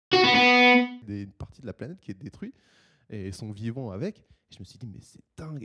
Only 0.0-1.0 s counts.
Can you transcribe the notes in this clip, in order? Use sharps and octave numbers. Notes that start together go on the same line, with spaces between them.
F#4
B3
B3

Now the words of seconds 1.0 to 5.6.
des, une partie de la planète qui est détruite et sont vivants avec. Et je me suis dit, mais c'est dingue.